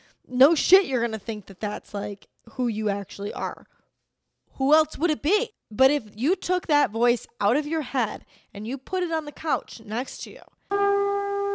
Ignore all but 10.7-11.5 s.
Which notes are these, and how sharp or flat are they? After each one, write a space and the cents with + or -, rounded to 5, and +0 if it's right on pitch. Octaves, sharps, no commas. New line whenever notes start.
G4 +40